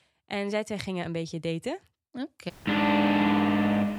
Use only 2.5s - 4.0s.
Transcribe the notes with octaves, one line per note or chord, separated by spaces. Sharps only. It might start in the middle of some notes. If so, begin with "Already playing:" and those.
G#2 D4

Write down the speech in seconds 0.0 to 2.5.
En zij twee gingen een beetje daten. Oké.